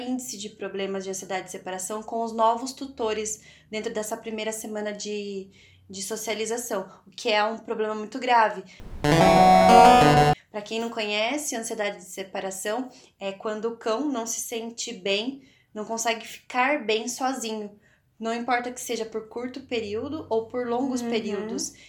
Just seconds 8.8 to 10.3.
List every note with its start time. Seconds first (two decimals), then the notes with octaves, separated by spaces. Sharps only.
9.04 D3
9.12 E3
9.20 F#3 E5 G5
9.36 D5 F#5
9.53 E5
9.61 F#5
9.69 A#3 C#5 E5
9.85 B3
10.01 D3
10.17 D3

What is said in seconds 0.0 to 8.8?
índice de problemas de ansiedade de separação com os novos tutores dentro dessa primeira semana de, de socialização, o que é um problema muito grave.